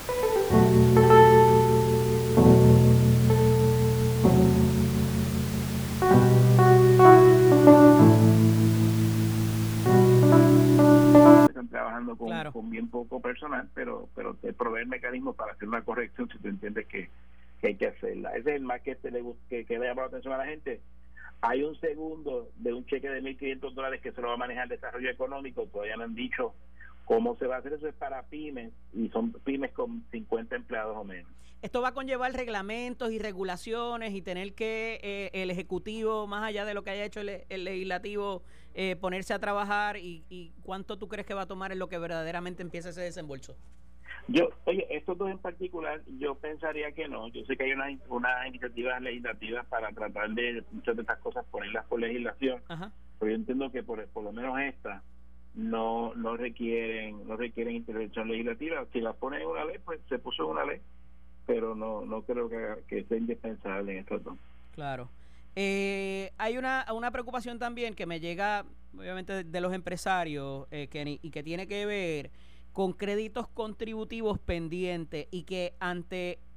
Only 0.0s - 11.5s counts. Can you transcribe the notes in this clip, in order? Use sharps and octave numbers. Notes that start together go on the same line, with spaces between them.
B4
A4
G4
E2 B2 F#3 A3 F#4
A4
G4
A4
E2 B2 F#3 A3
A4
E2 C3 F#3 A3
F#4
B2 G3 G4
F#4
F#4
E4
D4
D4
A2 E3 A3 E4
B2 G3 F#4
D4
E4
D4
D4
E4